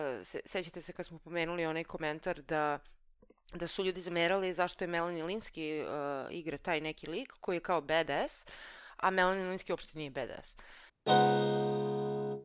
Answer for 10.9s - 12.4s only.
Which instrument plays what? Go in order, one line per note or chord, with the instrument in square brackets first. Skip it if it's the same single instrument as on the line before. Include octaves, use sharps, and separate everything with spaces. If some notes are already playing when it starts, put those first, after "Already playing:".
[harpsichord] C#2 B3 D#4 C5 F#5